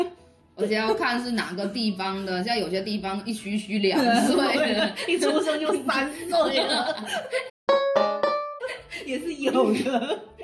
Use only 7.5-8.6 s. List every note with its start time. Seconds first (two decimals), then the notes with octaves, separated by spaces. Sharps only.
7.69 C#5
7.96 G#3 D4 D5
8.23 D5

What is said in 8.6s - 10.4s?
也是有的。